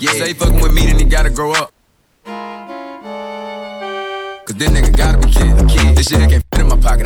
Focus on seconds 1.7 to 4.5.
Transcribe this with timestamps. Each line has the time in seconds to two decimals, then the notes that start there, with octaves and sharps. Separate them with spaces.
2.26 G#3 E4 F4 A#4
2.67 C#4 E4 F4
3.03 G#3 A4 D5 F#5
3.82 G4 G5